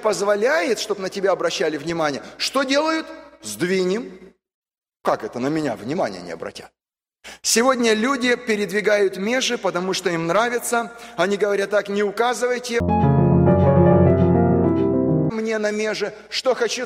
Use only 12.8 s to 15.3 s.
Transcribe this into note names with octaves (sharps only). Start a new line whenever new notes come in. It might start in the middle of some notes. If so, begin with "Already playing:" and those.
Already playing: F2
A3 G#5
C#3
F3
F2
F#2 D5
C#3 C#5
F3
F#2 D5
C3 E5
F3
A#3
C3
E4
G3
C4
D#3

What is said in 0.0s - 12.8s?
позволяет, чтобы на тебя обращали внимание, что делают? Сдвинем. Как это на меня внимание не обратят? Сегодня люди передвигают межи, потому что им нравится. Они говорят так, не указывайте